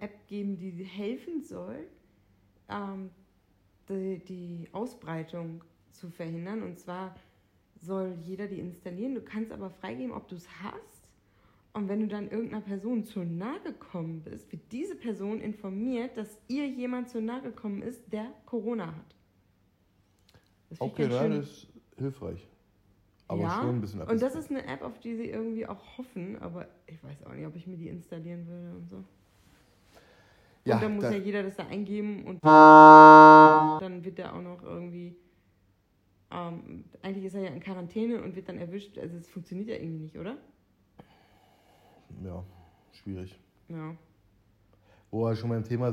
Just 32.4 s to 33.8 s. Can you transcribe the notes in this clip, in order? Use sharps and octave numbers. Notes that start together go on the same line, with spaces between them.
D#3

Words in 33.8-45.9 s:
dann wird der auch noch irgendwie. Ähm, eigentlich ist er ja in Quarantäne und wird dann erwischt. Also es funktioniert ja irgendwie nicht, oder? ja, schwierig. Ja. Wo wir schon beim Thema